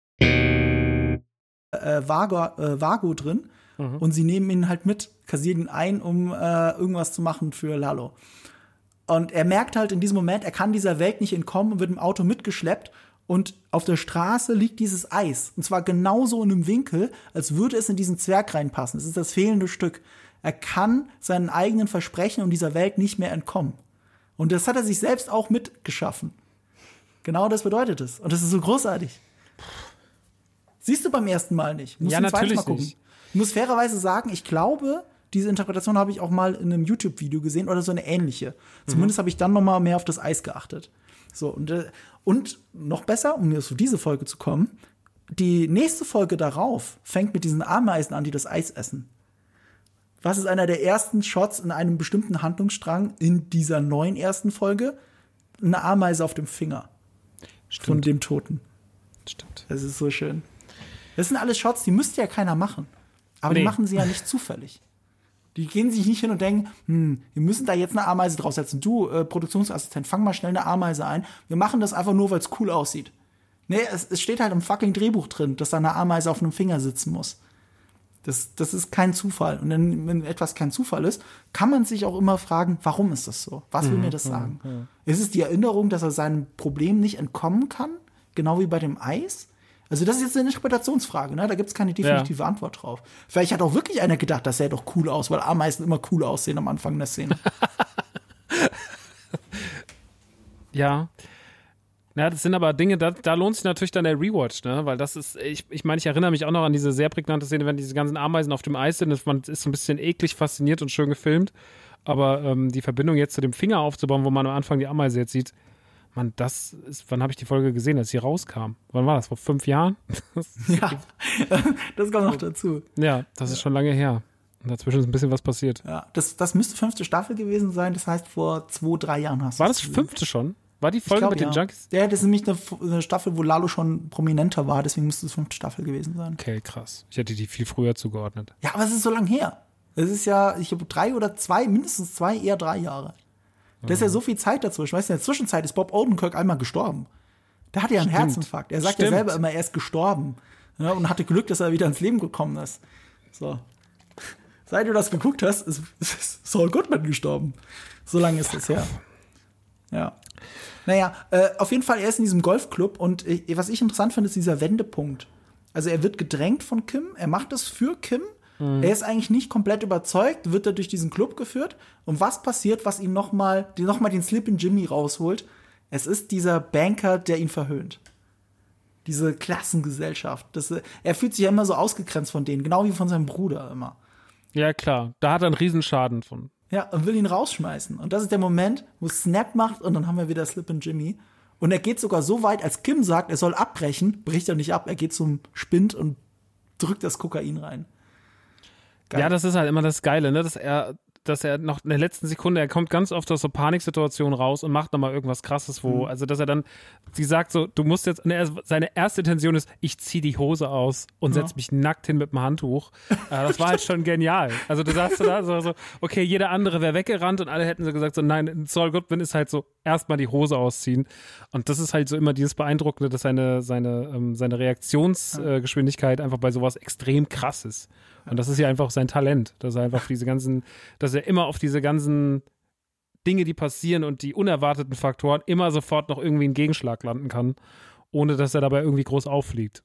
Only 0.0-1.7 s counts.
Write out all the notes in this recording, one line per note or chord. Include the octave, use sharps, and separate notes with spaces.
D#2 B2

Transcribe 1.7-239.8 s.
äh, Vago, äh, Vago drin. Mhm. Und sie nehmen ihn halt mit, kassieren ihn ein, um äh, irgendwas zu machen für Lalo. Und er merkt halt in diesem Moment, er kann dieser Welt nicht entkommen und wird im Auto mitgeschleppt. Und auf der Straße liegt dieses Eis. Und zwar genauso in einem Winkel, als würde es in diesen Zwerg reinpassen. Es ist das fehlende Stück. Er kann seinen eigenen Versprechen und dieser Welt nicht mehr entkommen. Und das hat er sich selbst auch mitgeschaffen. Genau das bedeutet es. Und das ist so großartig. Siehst du beim ersten Mal nicht. Musst ja, natürlich Mal gucken. Nicht. Ich muss fairerweise sagen, ich glaube, diese Interpretation habe ich auch mal in einem YouTube-Video gesehen oder so eine ähnliche. Zumindest habe ich dann noch mal mehr auf das Eis geachtet. So, und, äh, und noch besser, um mir zu diese Folge zu kommen, die nächste Folge darauf fängt mit diesen Ameisen an, die das Eis essen. Was ist einer der ersten Shots in einem bestimmten Handlungsstrang in dieser neuen ersten Folge? Eine Ameise auf dem Finger von dem Toten. Stimmt. Das ist so schön. Das sind alles Shots, die müsste ja keiner machen. Aber die Nee. machen sie ja nicht zufällig. Die gehen sich nicht hin und denken, hm, wir müssen da jetzt eine Ameise draufsetzen. Du, äh, Produktionsassistent, fang mal schnell eine Ameise ein. Wir machen das einfach nur, weil es cool aussieht. Nee, es, es steht halt im fucking Drehbuch drin, dass da eine Ameise auf einem Finger sitzen muss. Das, das ist kein Zufall. Und wenn, wenn etwas kein Zufall ist, kann man sich auch immer fragen, warum ist das so? Was will mir das sagen? Ist es die Erinnerung, dass er seinem Problem nicht entkommen kann? Genau wie bei dem Eis? Also das ist jetzt eine Interpretationsfrage, ne? Da gibt's keine definitive Antwort drauf. Vielleicht hat auch wirklich einer gedacht, das sähe doch cool aus, weil Ameisen immer cool aussehen am Anfang der Szene. Ja. Ja, das sind aber Dinge, da, da lohnt sich natürlich dann der Rewatch, ne? Weil das ist, ich, ich meine, ich erinnere mich auch noch an diese sehr prägnante Szene, wenn diese ganzen Ameisen auf dem Eis sind. Das- Man ist so ein bisschen eklig fasziniert und schön gefilmt. Aber ähm, die Verbindung jetzt zu dem Finger aufzubauen, wo man am Anfang die Ameise jetzt sieht, man, das ist, wann habe ich die Folge gesehen, als sie rauskam? Wann war das? Vor fünf Jahren? ja, das kommt noch dazu. ja, das ist schon lange her. Und dazwischen ist ein bisschen was passiert. Ja, das, das müsste fünfte Staffel gewesen sein. Das heißt, vor zwei, drei Jahren hast du War das fünfte schon? War die Folge glaub, mit den ja. Junkies? Ja, das ist nämlich eine, eine Staffel, wo Lalo schon prominenter war, deswegen müsste es fünfte Staffel gewesen sein. Okay, krass. Ich hätte die viel früher zugeordnet. Ja, aber es ist so lang her. Es ist ja, ich habe drei oder zwei, mindestens zwei, eher drei Jahre. Da ist ja so viel Zeit dazwischen. Weißt du, in der Zwischenzeit ist Bob Odenkirk einmal gestorben. Der hatte ja einen. Herzinfarkt. Er sagt Stimmt. ja selber immer, er ist gestorben. Ja, und hatte Glück, dass er wieder ins Leben gekommen ist. So. Seit du das geguckt hast, ist, ist Saul Goodman gestorben. So lange ist das her. Ja. Naja, äh, auf jeden Fall, er ist in diesem Golfclub und äh, was ich interessant finde, ist dieser Wendepunkt. Also er wird gedrängt von Kim, er macht das für Kim. Er ist eigentlich nicht komplett überzeugt, wird er durch diesen Club geführt. Und was passiert, was ihn noch mal, die noch mal den Slip in Jimmy rausholt? Es ist dieser Banker, der ihn verhöhnt. Diese Klassengesellschaft. Das, er fühlt sich ja immer so ausgegrenzt von denen, genau wie von seinem Bruder immer. Ja, klar. Da hat er einen Riesenschaden von. Ja, und will ihn rausschmeißen. Und das ist der Moment, wo Snap macht und dann haben wir wieder Slip in Jimmy. Und er geht sogar so weit, als Kim sagt, er soll abbrechen, bricht er nicht ab. Er geht zum Spind und drückt das Kokain rein. Geil. Ja, das ist halt immer das Geile, ne? Dass er, dass er noch in der letzten Sekunde, er kommt ganz oft aus so Paniksituationen raus und macht nochmal irgendwas krasses, wo, also dass er dann, sie sagt so, du musst jetzt, und er, seine erste Intention ist, ich zieh die Hose aus und setz mich nackt hin mit dem Handtuch. Äh, das war halt schon genial. Also du sagst so da so, so, okay, jeder andere wäre weggerannt und alle hätten so gesagt, so nein, Saul Goodman ist halt so, erstmal die Hose ausziehen. Und das ist halt so immer dieses Beeindruckende, dass seine, seine, ähm, seine Reaktionsgeschwindigkeit einfach bei sowas extrem krass ist. Und das ist ja einfach sein Talent, dass er einfach diese ganzen, dass er immer auf diese ganzen Dinge, die passieren und die unerwarteten Faktoren immer sofort noch irgendwie einen Gegenschlag landen kann, ohne dass er dabei irgendwie groß auffliegt.